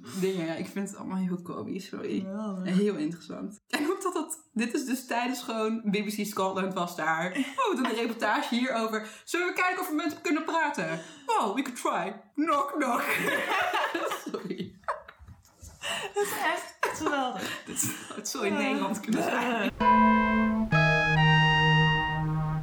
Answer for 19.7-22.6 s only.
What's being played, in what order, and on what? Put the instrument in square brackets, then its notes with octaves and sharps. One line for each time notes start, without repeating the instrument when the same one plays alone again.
[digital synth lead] A3 [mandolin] B4 [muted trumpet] C5
[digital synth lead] D#3 [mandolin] D#5 E5 [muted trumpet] G#5
[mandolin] G5 [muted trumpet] A#5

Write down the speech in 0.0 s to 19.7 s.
dingen. Ik vind het allemaal heel komisch, sorry. Heel interessant. En ook dat dat, dit is dus tijdens gewoon BBC Scotland was daar. Oh, we doen een reportage hierover. Zullen we kijken of we met hem kunnen praten? Oh, we could try. Knock, knock. sorry. Echt geweldig. Het zou in Nederland kunnen zijn.